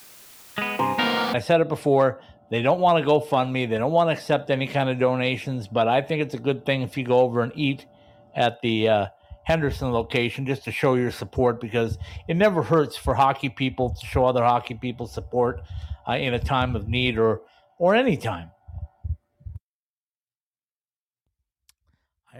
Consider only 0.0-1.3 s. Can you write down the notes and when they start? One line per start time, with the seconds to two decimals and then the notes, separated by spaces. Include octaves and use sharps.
0.58 G#3 B3
0.79 G2 C3 C5 G#5 A#5
0.99 A#3 B3 D#4 F4 A#4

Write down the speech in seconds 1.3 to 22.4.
I said it before they don't want to go fund me, they don't want to accept any kind of donations. But I think it's a good thing if you go over and eat at the. Uh, Henderson location just to show your support because it never hurts for hockey people to show other hockey people support uh, in a time of need or or any time. I